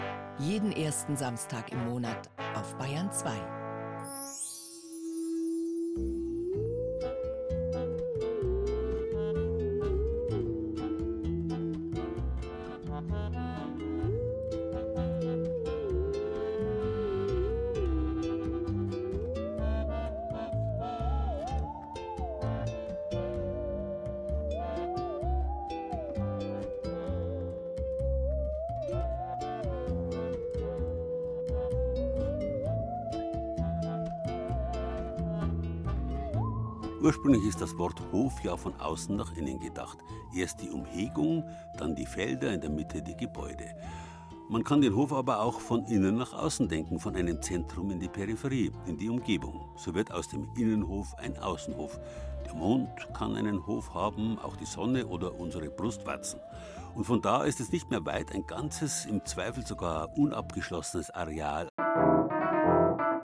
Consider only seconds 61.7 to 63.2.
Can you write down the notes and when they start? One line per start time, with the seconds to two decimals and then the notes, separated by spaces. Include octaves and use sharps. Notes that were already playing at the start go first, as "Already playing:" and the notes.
61.78 D4 E4
61.95 D#2 C#3 E3
62.30 D#4 F4
62.41 E4 F#4
62.53 D#4 F4
62.64 F2 C3 E3
62.99 D4 E4